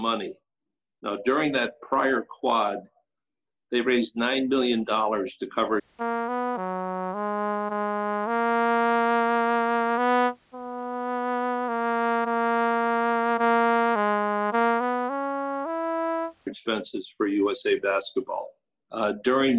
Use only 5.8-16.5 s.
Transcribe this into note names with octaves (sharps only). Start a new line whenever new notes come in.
A#3
B3
F#3
G#3
G#3
A#3
B3
B3
A#3
A#3
A#3
G#3
A#3
B3
C#4
E4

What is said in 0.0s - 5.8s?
money. Now, during that prior quad, they raised $9 million to cover